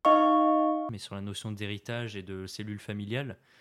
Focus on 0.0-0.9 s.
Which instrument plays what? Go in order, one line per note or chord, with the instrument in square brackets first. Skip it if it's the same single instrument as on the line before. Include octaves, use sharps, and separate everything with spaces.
[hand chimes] D#4 D#5 F5 C#6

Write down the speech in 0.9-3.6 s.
mais sur la notion d'héritage et de cellule familiale